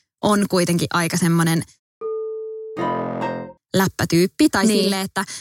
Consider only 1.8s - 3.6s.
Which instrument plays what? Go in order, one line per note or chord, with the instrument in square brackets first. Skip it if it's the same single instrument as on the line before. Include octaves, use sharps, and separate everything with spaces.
[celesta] A4
[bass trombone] F1 [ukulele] D#4 F4 B5
[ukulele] C5 A#5